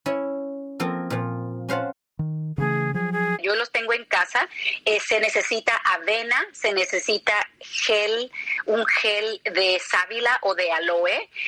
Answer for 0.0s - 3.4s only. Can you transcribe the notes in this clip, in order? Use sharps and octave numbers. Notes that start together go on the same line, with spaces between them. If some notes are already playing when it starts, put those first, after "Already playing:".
C#4 E4 C#5
F3 A#3 C4 A4 A#4
A#2 F3
C#4 C5 F5 F#5 A5
D#3
C#3 E3 A3 G#4
F3 F#3 G#4
G#4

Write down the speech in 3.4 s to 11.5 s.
Yo los tengo en casa. Eh, se necesita avena, se necesita gel, un gel de sábila o de aloe